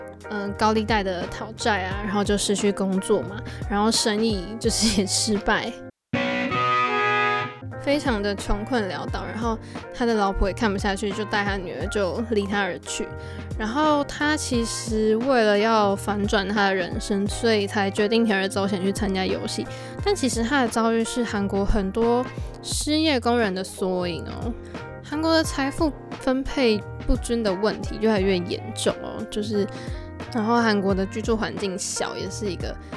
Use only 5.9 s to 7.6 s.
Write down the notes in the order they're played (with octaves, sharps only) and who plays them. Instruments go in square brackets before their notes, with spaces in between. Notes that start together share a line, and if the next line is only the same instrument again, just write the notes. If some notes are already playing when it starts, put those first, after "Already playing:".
[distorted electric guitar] B3 C#5
[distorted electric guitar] B3 F#4 [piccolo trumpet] D#6
[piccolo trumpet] G#4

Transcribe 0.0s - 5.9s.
嗯、高利贷的讨债啊，然后就失去工作嘛，然后生意就是也失败。